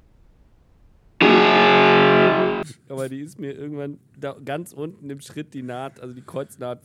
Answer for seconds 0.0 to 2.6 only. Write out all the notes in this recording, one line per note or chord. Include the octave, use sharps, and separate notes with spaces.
F#3 G#4